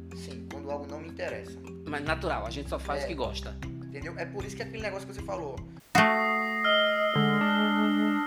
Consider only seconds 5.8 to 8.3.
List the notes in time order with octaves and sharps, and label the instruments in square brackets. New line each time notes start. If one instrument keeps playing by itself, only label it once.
[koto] A3 F#4 [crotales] D#6 A#6 C7
[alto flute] D#5 [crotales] E6 F6 G7
[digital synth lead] D3 [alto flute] G#3
[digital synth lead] D4